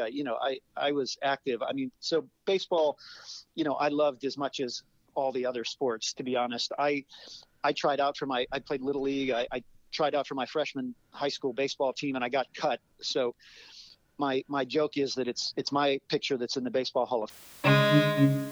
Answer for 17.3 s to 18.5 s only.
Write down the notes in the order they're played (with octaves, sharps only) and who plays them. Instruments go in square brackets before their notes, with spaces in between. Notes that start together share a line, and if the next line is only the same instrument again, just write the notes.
[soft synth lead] C#3 [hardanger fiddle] G#3
[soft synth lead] D3
C#3